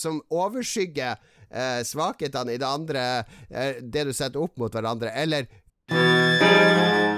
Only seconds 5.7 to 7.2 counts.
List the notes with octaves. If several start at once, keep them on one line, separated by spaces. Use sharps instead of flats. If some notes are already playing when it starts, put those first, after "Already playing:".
B2 E3 G#6 A6
F3 G3 D#4 G#4
G#2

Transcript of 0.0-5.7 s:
som overskygger eh, svakhetene i det andre, eh, det du setter opp mot hverandre, eller